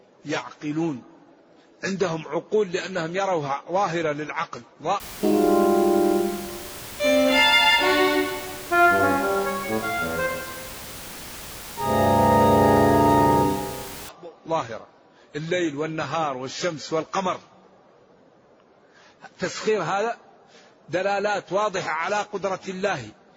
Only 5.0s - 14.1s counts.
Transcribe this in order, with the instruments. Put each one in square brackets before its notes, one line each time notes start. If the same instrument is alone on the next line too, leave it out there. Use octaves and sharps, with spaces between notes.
[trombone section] G3 F4 [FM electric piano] G#3 D#4 F#4
[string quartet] C4 D5
F5 A5 A#5
D4 F#4 F#5
[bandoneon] F4
G2
C#4
G3
C#5
A2
F5
E2
C5
[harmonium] D2 G2 C3 G#4 A#5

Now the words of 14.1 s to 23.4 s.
ظاهرة. الليل والنهار والشمس والقمر. تسخير هذا دلالات واضحة على قدرة الله